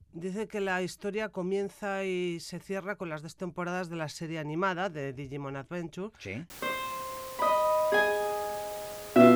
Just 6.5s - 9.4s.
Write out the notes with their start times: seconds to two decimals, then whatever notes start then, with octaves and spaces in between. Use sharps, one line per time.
6.62 C5
7.39 D#5 B5
7.92 G#4 G#5
9.16 B2 F4 E5